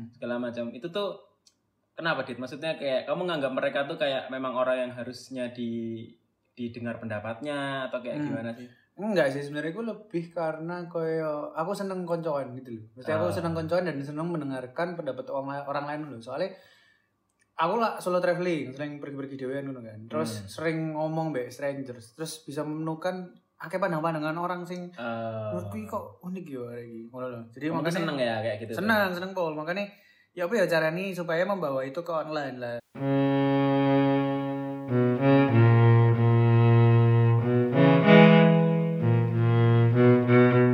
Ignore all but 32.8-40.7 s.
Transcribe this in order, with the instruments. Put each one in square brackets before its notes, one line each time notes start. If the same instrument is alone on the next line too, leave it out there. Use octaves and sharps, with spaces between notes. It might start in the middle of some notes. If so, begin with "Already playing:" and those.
[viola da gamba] C#3
B2
C#3
A#2
A#2
B2
C#3 E3
E3 G#3
A#2
A#2
B2
B2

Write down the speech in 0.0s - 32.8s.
segala macam. Itu tuh kenapa dit? Maksudnya kayak kamu nganggap mereka tuh kayak memang orang yang harusnya di didengar pendapatnya atau kayak gimana sih? Enggak sih sebenarnya gue lebih karena koyo aku seneng koncoan gitu loh. Maksudnya aku seneng koncoan dan seneng mendengarkan pendapat orang, orang lain loh. Soalnya aku lah solo traveling, sering pergi-pergi dewean gitu kan. Terus sering ngomong be strangers, terus bisa menemukan akeh pandang-pandangan orang sing Eh, menurutku kok unik ya hari. Ngono loh. Jadi kamu makanya seneng ya kayak gitu. senang, senang Paul. Makanya ya apa ya cara nih supaya membawa itu ke online lah.